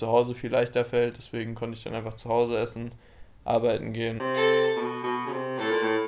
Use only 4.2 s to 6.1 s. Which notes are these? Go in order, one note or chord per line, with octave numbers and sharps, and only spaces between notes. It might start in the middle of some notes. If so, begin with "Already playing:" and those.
Already playing: C3
A4
B2
B2
C#3
C3
A2 A4
A#2
A2